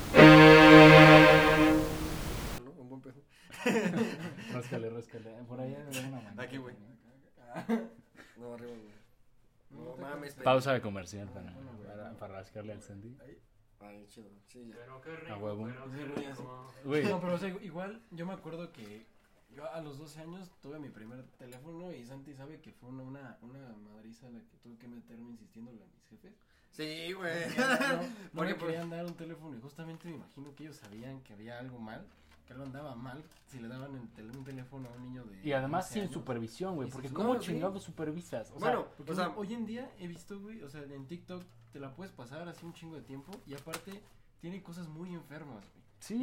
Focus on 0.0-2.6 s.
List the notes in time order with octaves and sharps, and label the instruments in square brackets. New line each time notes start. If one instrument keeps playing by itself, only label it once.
[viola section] D#3 C5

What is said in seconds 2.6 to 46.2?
¿no? Un buen pedo. Ráscale, ráscale. Por ahí de una manita. Aquí, güey. No, arriba, güey. No, mames, Pausa de comercial para, para, para rascarle al Sandy. Ay, chido. Sí, ya. Pero qué rico, A huevo. pero No, pero o sea, igual yo me acuerdo que yo a los 12 años tuve mi primer teléfono y Santi sabe que fue una, una, una madriza a la que tuve que meterme insistiéndole a mis jefes. Sí, güey. No, no Porque, me querían dar un teléfono y justamente me imagino que ellos sabían que había algo mal, que algo andaba mal si le daban el tel- un teléfono a un niño de y además 11 sin años. supervisión, güey. Porque ¿cómo no, sí. chingados supervisas? O sea, Bueno, Porque o sea, hoy en día he visto, güey, o sea, en TikTok te la puedes pasar así un chingo de tiempo y aparte tiene cosas muy enfermas, güey. sí.